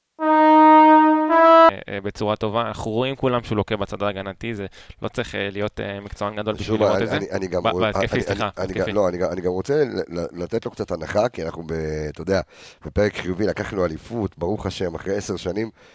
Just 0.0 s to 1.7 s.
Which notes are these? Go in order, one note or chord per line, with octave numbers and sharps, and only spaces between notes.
D#4
E4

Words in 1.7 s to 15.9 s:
אה, בצורה טובה. אנחנו רואים כולם שהוא לוקה בצד ההגנתי, זה לא צריך אה, להיות אה, מקצוען גדול בשביל לראות אני- את זה. אני- גם ב- רוצ- בהתקפי, אני- סליחה, לא, אני גם- רוצה לתת לו קצת הנחה, כי אנחנו, אתה יודע, בפרק חיובי לקחנו אליפות, ברוך השם, אחרי עשר שנים,